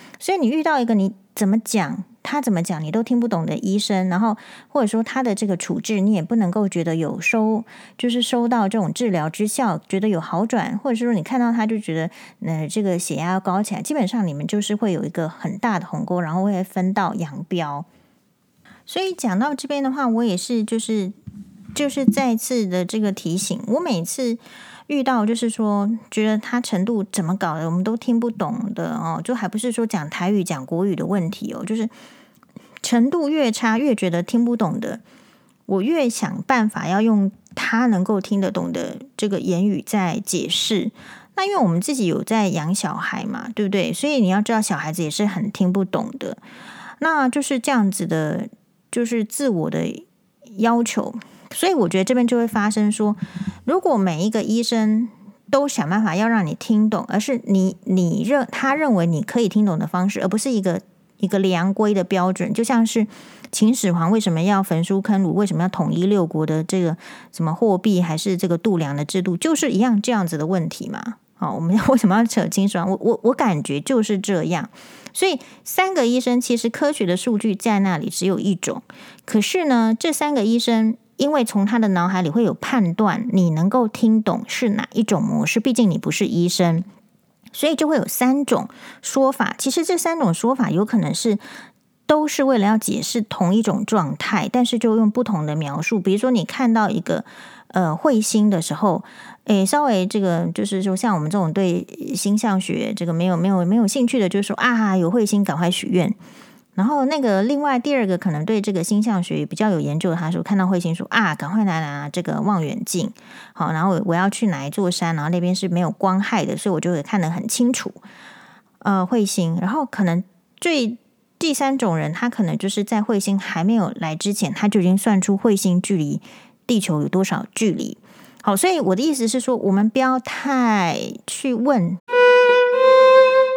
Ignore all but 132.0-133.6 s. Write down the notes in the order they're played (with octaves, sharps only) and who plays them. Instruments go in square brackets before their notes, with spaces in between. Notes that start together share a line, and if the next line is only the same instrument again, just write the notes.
[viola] B4
C5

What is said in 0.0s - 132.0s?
所以你遇到一个你怎么讲，他怎么讲你都听不懂的医生，然后或者说他的这个处置你也不能够觉得有收，就是收到这种治疗之效，觉得有好转，或者是说你看到他就觉得，呃，这个血压要高起来，基本上你们就是会有一个很大的鸿沟，然后会分道扬镳。所以讲到这边的话，我也是就是。就是再次的这个提醒，我每次遇到就是说觉得他程度怎么搞的，我们都听不懂的哦，就还不是说讲台语讲国语的问题哦，就是程度越差越觉得听不懂的，我越想办法要用他能够听得懂的这个言语在解释。那因为我们自己有在养小孩嘛，对不对？所以你要知道小孩子也是很听不懂的，那就是这样子的，就是自我的要求。所以我觉得这边就会发生说，如果每一个医生都想办法要让你听懂，而是你你认他认为你可以听懂的方式，而不是一个一个良规的标准，就像是秦始皇为什么要焚书坑儒，为什么要统一六国的这个什么货币，还是这个度量的制度，就是一样这样子的问题嘛。好，我们为什么要扯秦始皇？我我我感觉就是这样。所以三个医生其实科学的数据在那里只有一种，可是呢，这三个医生。因为从他的脑海里会有判断，你能够听懂是哪一种模式，毕竟你不是医生，所以就会有三种说法。其实这三种说法有可能是都是为了要解释同一种状态，但是就用不同的描述。比如说你看到一个呃彗星的时候，诶，稍微这个就是说像我们这种对星象学这个没有没有没有兴趣的，就说啊有彗星赶快许愿。然后那个另外第二个可能对这个星象学比较有研究的，他说看到彗星说啊，赶快拿拿这个望远镜，好，然后我要去哪一座山，然后那边是没有光害的，所以我就会看得很清楚。呃，彗星，然后可能最第三种人，他可能就是在彗星还没有来之前，他就已经算出彗星距离地球有多少距离。好，所以我的意思是说，我们不要太去问。